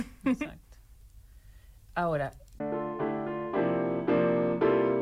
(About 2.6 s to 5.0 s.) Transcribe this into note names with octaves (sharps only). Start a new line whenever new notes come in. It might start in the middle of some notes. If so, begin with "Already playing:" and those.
Already playing: D3 A3 D4
F4 A4
D3 A3 D4 E4 G4
F4
C3 F3 A#3 D4 E4 G4
C3 F3 A#3 D4
C3 G3 A#3 E4 F4 A4